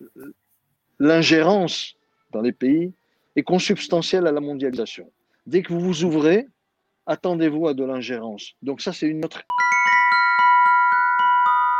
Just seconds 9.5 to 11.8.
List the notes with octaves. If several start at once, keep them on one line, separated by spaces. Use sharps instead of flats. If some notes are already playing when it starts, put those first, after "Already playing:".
Already playing: B5
F6 B6
C#7
B5 A#6
B6
F6
B5
F6
F#6
B5
D#6